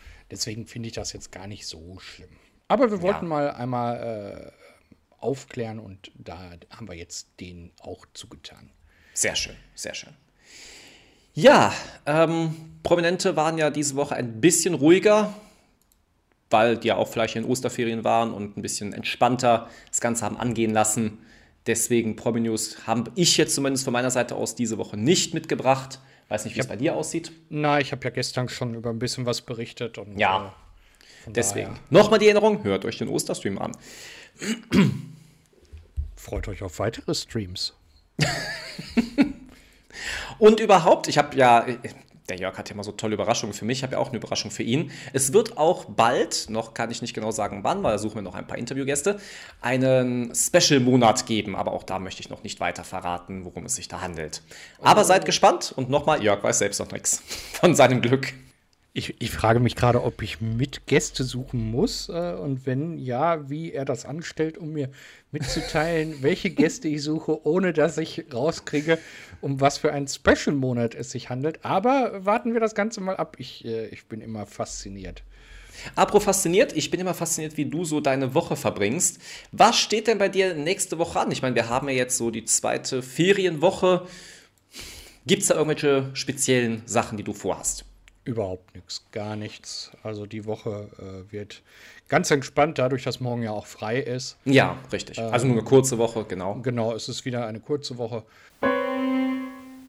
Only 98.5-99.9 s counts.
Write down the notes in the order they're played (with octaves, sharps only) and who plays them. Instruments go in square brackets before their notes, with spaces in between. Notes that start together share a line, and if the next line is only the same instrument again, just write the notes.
[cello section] C4 [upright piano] B4 C#5 C6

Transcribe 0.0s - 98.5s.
Deswegen finde ich das jetzt gar nicht so schlimm. Aber wir wollten ja. mal einmal äh, aufklären und da haben wir jetzt den auch zugetan. Sehr schön, sehr schön. Ja, ähm, Prominente waren ja diese Woche ein bisschen ruhiger, weil die ja auch vielleicht in Osterferien waren und ein bisschen entspannter das Ganze haben angehen lassen. Deswegen Promi-News habe ich jetzt zumindest von meiner Seite aus diese Woche nicht mitgebracht. Weiß nicht, wie es bei dir aussieht. Na, ich habe ja gestern schon über ein bisschen was berichtet. Und, ja, äh, deswegen. Nochmal die Erinnerung, hört euch den Osterstream an. Freut euch auf weitere Streams. und überhaupt, ich habe ja, der Jörg hat ja immer so tolle Überraschungen für mich, ich habe ja auch eine Überraschung für ihn. Es wird auch bald, noch kann ich nicht genau sagen wann, weil da suchen wir noch ein paar Interviewgäste, einen Special-Monat geben, aber auch da möchte ich noch nicht weiter verraten, worum es sich da handelt. Aber seid gespannt und nochmal, Jörg weiß selbst noch nichts von seinem Glück. Ich, ich, frage mich gerade, ob ich mit Gäste suchen muss äh, und wenn ja, wie er das anstellt, um mir mitzuteilen, welche Gäste ich suche, ohne dass ich rauskriege, um was für einen Special-Monat es sich handelt. Aber warten wir das Ganze mal ab. Ich, äh, ich bin immer fasziniert. Apro fasziniert, ich bin immer fasziniert, wie du so deine Woche verbringst. Was steht denn bei dir nächste Woche an? Ich meine, wir haben ja jetzt so die zweite Ferienwoche. Gibt es da irgendwelche speziellen Sachen, die du vorhast? Überhaupt nichts, gar nichts. Also die Woche äh, wird ganz entspannt, dadurch, dass morgen ja auch frei ist. Ja, richtig. Also nur eine ähm, kurze Woche, genau. Genau, es ist wieder eine kurze Woche